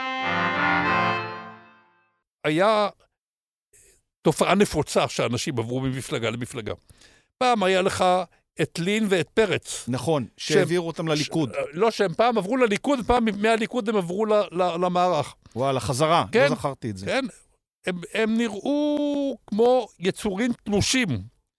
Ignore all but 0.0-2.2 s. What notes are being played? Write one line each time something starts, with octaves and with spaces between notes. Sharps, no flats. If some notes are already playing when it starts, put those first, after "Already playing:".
Already playing: C4
G2 F3
F2 C3 F3 D4
A2 F3 C5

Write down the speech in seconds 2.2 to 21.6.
היה תופעה נפוצה שאנשים עברו ממפלגה למפלגה. פעם היה לך את לין ואת פרץ. נכון, שהעבירו אותם לליכוד. ש- לא, שהם פעם עברו לליכוד, פעם מהליכוד הם עברו ל- ל- למערך. וואלה, חזרה, כן. לא זכרתי את זה. כן, הם, הם נראו כמו יצורים תלושים.